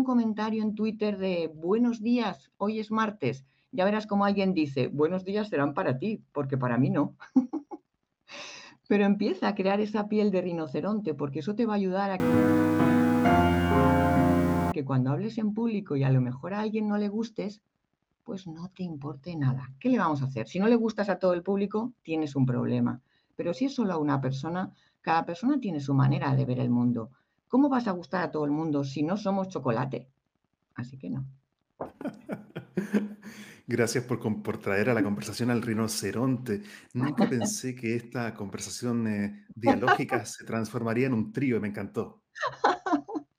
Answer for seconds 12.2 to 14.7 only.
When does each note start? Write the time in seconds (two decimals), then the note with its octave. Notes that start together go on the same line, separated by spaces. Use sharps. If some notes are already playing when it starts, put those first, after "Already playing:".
Already playing: G#2 E3 B3
12.33 G#2
12.79 E3 B3
13.25 F2 F5
13.71 D3 G#3 C4
14.16 F2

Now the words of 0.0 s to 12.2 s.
un comentario en Twitter de buenos días, hoy es martes. Ya verás como alguien dice, buenos días serán para ti, porque para mí no. Pero empieza a crear esa piel de rinoceronte, porque eso te va a ayudar a